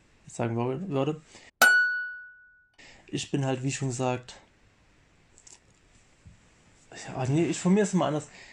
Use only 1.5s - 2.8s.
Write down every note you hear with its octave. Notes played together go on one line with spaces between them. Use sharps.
F#6